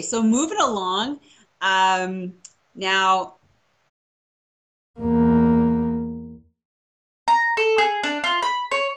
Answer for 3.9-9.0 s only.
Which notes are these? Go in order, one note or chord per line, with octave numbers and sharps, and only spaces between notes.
E2 A#3
A#5
A4
G#4
D4
F4
B5
C#5